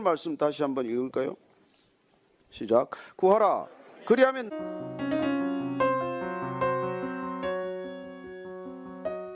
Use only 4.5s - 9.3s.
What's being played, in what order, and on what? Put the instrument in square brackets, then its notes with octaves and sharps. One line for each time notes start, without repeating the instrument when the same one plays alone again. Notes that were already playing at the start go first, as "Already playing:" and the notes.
Already playing: [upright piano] D#4 [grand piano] F4
[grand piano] F#3
C3
[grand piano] C4 [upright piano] C#4
[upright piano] D#4
[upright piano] C#4 [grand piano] F4
[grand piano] F#3
C3
[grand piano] C4 [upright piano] C5
[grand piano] F4
F#3
C3
[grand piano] F#4 [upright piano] C5
[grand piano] F#3
C4
F#3
[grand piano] F#4 [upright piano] C#5
[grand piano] F#3
C4
F#3
F#4
F#3
C4
F#3
[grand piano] F#4 [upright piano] D#5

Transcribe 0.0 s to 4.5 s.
말씀 다시 한번 읽을까요? 시작. 구하라. 그리하면